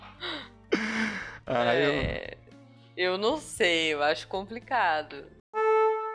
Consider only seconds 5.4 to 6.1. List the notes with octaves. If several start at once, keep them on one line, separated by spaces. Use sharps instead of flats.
A4